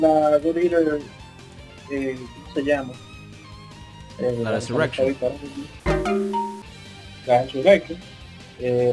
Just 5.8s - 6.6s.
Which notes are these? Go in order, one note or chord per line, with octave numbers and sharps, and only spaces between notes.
G#1 D#3 E4 F#4 G4 D5
G#3 G4 F5
A#5